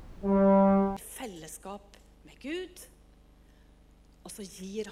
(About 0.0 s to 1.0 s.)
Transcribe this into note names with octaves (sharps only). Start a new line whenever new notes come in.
G3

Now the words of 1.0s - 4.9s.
fellesskap med Gud, og så gir